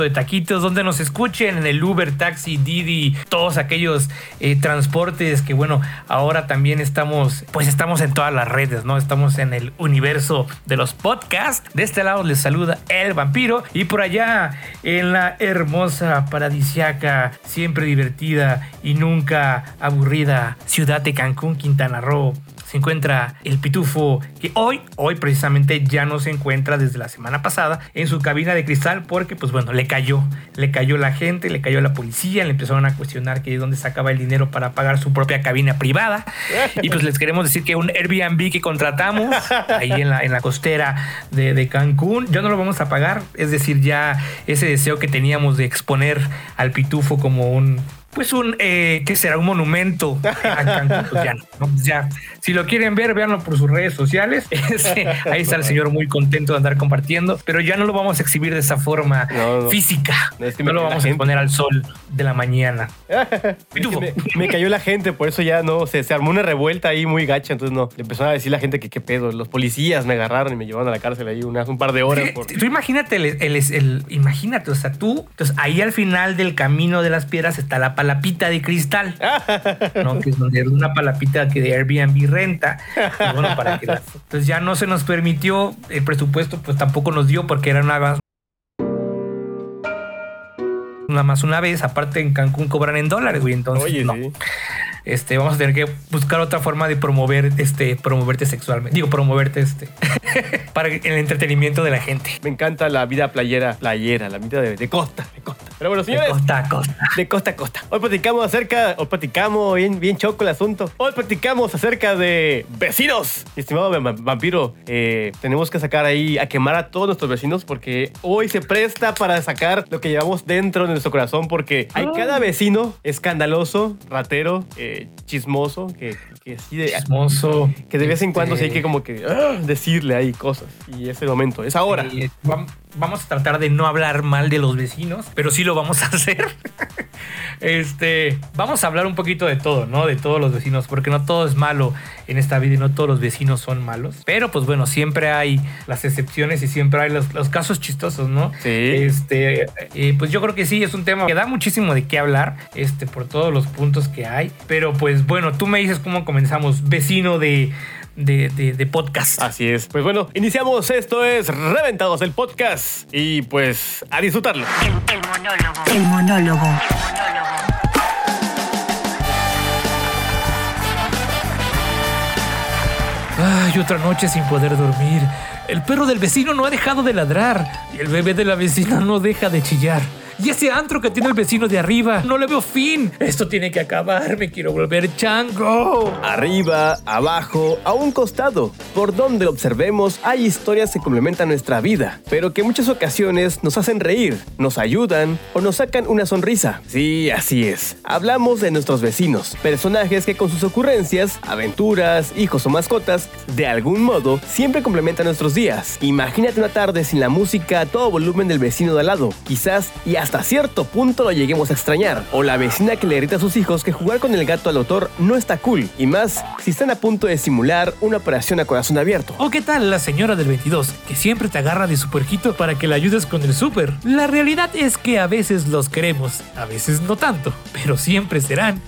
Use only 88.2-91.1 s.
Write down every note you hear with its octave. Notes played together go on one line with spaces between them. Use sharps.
C3 G3 A#3
D#5 F6 D7
B3 F#4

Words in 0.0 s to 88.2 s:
de taquitos, donde nos escuchen en el Uber, taxi, Didi, todos aquellos eh, transportes que bueno, ahora también estamos, pues estamos en todas las redes, ¿no? Estamos en el universo de los podcasts. De este lado les saluda el vampiro y por allá en la hermosa, paradisiaca, siempre divertida y nunca aburrida ciudad de Cancún, Quintana Roo se encuentra el pitufo que hoy, hoy precisamente ya no se encuentra desde la semana pasada en su cabina de cristal porque pues bueno, le cayó, le cayó la gente, le cayó la policía, le empezaron a cuestionar que de dónde sacaba el dinero para pagar su propia cabina privada. Y pues les queremos decir que un Airbnb que contratamos ahí en la, en la costera de, de Cancún, ya no lo vamos a pagar, es decir, ya ese deseo que teníamos de exponer al pitufo como un pues un, eh, ¿qué será? Un monumento a Cancún, pues ya, no, pues ya. Si lo quieren ver, véanlo por sus redes sociales. Este, ahí está el señor muy contento de andar compartiendo, pero ya no lo vamos a exhibir de esa forma No, no. física. No, es que no me lo vamos a exponer al sol de la mañana. Me, me cayó la gente, por eso ya no, se, se armó una revuelta ahí muy gacha, entonces no, le empezaron a decir la gente que qué pedo, los policías me agarraron y me llevaron a la cárcel ahí unas, un par de horas. Sí, por- Tú imagínate, el, el- el- imagínate, o sea, tú, entonces ahí al final del camino de las piedras está la palapita de cristal, ¿no? Que es donde es una palapita que de Airbnb renta, y bueno, para que entonces ya no se nos permitió, el presupuesto pues tampoco nos dio porque era nada más,